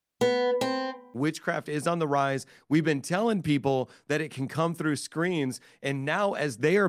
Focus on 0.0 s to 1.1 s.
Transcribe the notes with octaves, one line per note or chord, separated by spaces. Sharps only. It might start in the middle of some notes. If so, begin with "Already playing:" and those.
B3
C4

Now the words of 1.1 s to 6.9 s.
Witchcraft is on the rise. We've been telling people that it can come through screens and now as they are